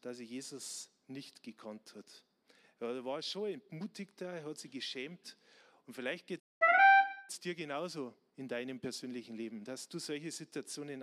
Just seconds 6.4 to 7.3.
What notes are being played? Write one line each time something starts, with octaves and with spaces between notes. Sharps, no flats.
E5
F5
F#5
G5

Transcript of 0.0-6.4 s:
dass er Jesus nicht gekannt hat. Er war schon entmutigt, er hat sich geschämt. Und vielleicht geht